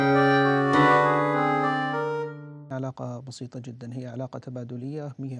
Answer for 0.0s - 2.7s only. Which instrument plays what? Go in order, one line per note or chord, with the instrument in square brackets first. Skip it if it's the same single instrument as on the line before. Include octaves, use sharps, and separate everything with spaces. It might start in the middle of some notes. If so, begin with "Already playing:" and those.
Already playing: [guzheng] C#3 [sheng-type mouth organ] G5
[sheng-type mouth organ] D5
F#4
[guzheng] D3 [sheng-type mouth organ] B4
[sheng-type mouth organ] G#4
C4
D5
A#4